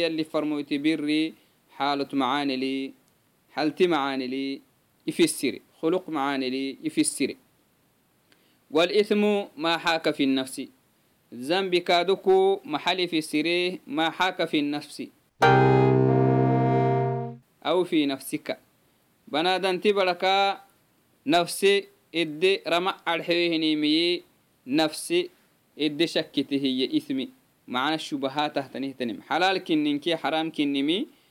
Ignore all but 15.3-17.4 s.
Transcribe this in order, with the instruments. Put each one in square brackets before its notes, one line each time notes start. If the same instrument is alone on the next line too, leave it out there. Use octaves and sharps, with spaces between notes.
[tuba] C2 [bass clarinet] C3 [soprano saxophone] G#4 [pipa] A#4 D5 G5
[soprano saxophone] A#3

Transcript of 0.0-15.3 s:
yalli farmoyti biri xaalatu macaanili halti macaanili ifisiri khuluq macaanili ifisiri walitmu maa xaaka fi nnafsi zambi kaaduku maxali fisire maa xaaka fi nnafsi